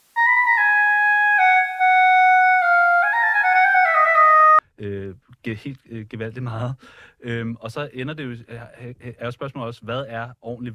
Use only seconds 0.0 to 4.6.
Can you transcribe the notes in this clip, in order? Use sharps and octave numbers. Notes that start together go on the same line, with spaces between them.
A#5
B5
B5
A#5
G#5
F#5
F#5
F5
G#5
A#5
A5
G#5
F#5
F#5
G5
F#5
E5
D#5
E5
D#5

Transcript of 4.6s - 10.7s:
øh, helt øh, gevaldigt meget. Øhm, og så ender det jo, øh, øh, er jo spørgsmålet også, hvad er ordentlig